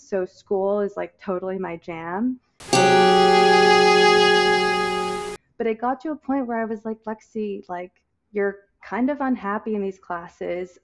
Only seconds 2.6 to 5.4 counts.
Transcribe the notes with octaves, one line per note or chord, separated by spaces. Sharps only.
F#3 G4 G#4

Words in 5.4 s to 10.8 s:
But it got to a point where I was like, Lexi, like, you're kind of unhappy in these classes.